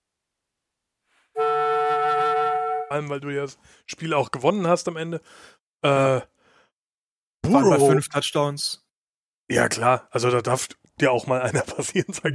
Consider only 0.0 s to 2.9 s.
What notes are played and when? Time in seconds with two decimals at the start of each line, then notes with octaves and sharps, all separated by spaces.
1.37 A4 F#5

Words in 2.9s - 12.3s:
allem, weil du ja das Spiel auch gewonnen hast am Ende. Äh, Waren bei Burrow, fünf Touchdowns. ja klar, also da darf dir auch mal einer passieren, sag